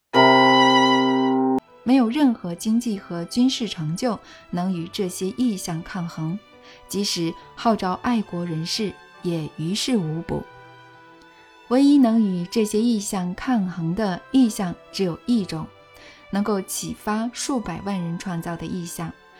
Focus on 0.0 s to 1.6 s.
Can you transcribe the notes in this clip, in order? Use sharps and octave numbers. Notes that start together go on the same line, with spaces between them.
C3 C4 A#4 B5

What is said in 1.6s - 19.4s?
没有任何经济和军事成就能与这些意象抗衡。即使号召爱国人士，也于事无补。唯一能与这些意象抗衡的意象只有一种，能够启发数百万人创造的意象。